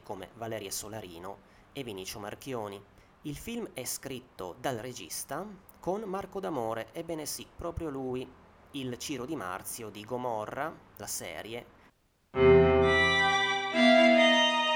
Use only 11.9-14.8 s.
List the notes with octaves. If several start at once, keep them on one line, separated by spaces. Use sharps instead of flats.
E2 C3
G5 B5 D6
B3 E4 F5
D#5 A#5